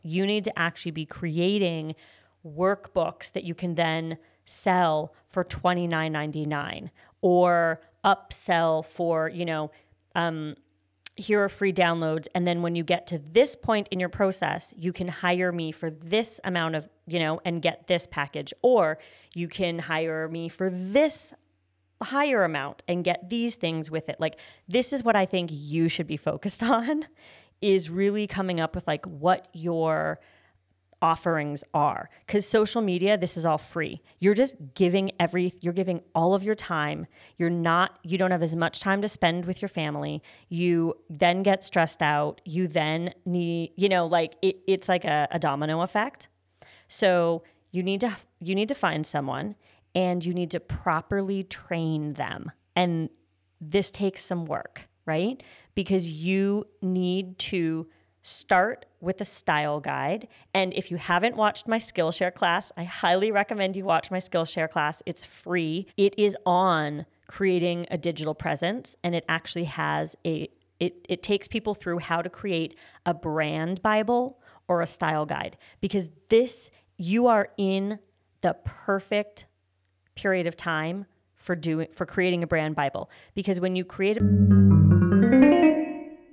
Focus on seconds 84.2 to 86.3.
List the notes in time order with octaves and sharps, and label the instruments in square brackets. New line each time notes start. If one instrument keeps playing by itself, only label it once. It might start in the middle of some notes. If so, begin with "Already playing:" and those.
Already playing: [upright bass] G2 [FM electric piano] G#3
[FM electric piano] G3
D#3
F3
F3
G3
A#3
C4
D4
F4
D#4